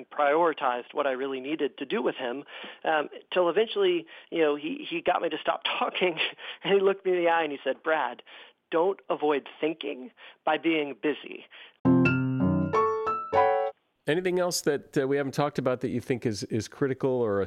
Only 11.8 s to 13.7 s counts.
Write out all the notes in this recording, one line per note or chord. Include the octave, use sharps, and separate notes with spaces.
C3 F3 C4
C3 F6 E7
F#2 D#3
A4 C#6
E6
A4 C#5 F#5 G5 B5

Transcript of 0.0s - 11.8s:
prioritized what I really needed to do with him um, till eventually, you know, he, he got me to stop talking and he looked me in the eye and he said, Brad, don't avoid thinking by being busy.